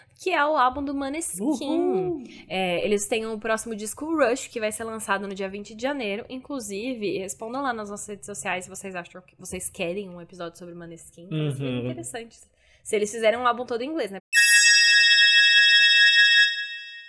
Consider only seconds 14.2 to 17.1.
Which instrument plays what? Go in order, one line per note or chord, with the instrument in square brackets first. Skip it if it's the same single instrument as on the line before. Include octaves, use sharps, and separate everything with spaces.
[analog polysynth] G#6 A#6 E7